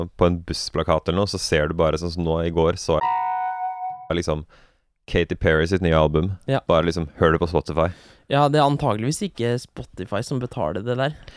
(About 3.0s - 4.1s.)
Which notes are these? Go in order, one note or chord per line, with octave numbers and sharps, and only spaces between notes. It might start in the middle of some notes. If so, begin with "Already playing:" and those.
F#5 A#5 B5